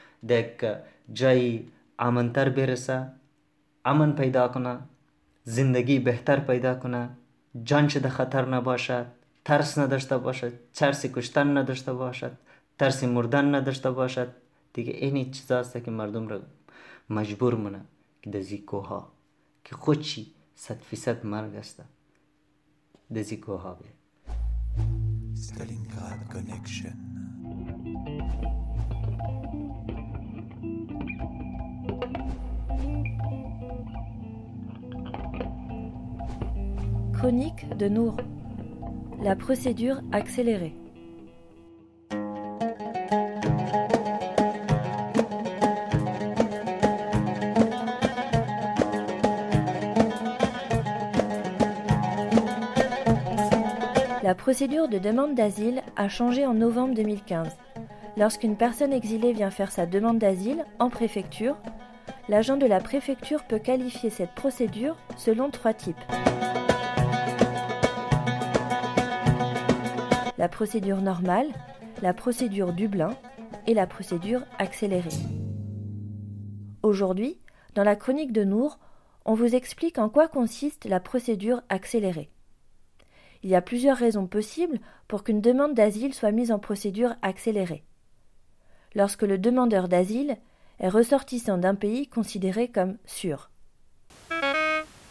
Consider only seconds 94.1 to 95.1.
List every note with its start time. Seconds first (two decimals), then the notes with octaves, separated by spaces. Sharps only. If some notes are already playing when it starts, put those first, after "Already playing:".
94.31 E4
94.42 C#4
94.54 D#4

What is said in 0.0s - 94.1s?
در جای امنتر برسه امن پیدا کنه زندگی بهتر پیدا کنه جانش در خطر نباشد ترس نداشته باشد ترس کشتن نداشته باشد ترس مردن نداشته باشد دیگه اینی چیزاست که مردم رو مجبور مونه که دزی کوها که خودشی صد فیصد مرگ است. دزی کوها به Stalingrad Connection. Chronique de Nour. La procédure accélérée. La procédure de demande d'asile a changé en novembre 2015. Lorsqu'une personne exilée vient faire sa demande d'asile en préfecture, l'agent de la préfecture peut qualifier cette procédure selon trois types. La procédure normale, la procédure Dublin et la procédure accélérée. Aujourd'hui, dans la chronique de Nour, on vous explique en quoi consiste la procédure accélérée. Il y a plusieurs raisons possibles pour qu'une demande d'asile soit mise en procédure accélérée. Lorsque le demandeur d'asile est ressortissant d'un pays considéré comme sûr.